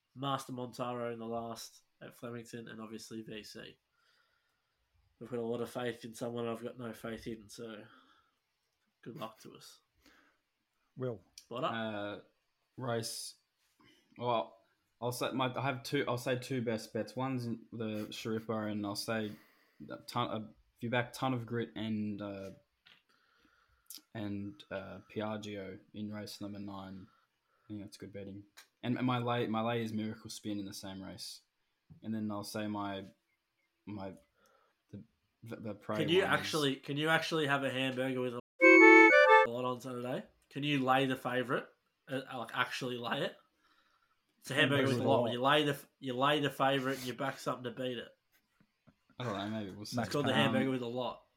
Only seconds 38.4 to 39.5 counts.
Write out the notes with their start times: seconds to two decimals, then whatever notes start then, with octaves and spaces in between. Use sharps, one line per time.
38.62 E4 F#4 C5 C#7
38.80 A4
39.10 C5 D5 F#6
39.27 A4 A5 D6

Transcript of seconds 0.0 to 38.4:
Master Montaro in the last at Flemington and obviously VC. We've got a lot of faith in someone I've got no faith in, so good luck to us. Will. What up? Uh, race. Well, I'll say my. I have two. I'll say two best bets. One's the Sharifo, and I'll say a ton. A, if you back ton of grit and uh, and uh, Piaggio in race number nine, I think that's good betting. And my lay my lay is Miracle Spin in the same race, and then I'll say my my the the prey can you one is- actually can you actually have a hamburger with a